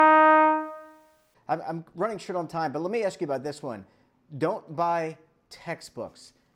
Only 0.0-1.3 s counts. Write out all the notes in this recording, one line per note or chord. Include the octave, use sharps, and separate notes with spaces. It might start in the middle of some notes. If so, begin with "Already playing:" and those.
Already playing: D#4